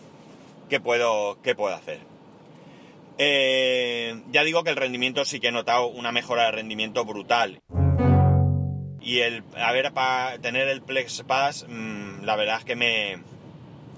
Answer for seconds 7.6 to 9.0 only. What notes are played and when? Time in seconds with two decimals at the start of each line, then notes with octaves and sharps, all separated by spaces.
7.70 F2 C#3
7.99 F#2 C#3 B3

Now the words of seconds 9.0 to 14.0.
Y el haber para tener el Plex Pass, mm, la verdad es que me,